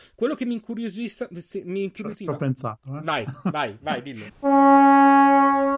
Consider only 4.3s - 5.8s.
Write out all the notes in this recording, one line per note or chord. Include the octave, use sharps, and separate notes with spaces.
C#4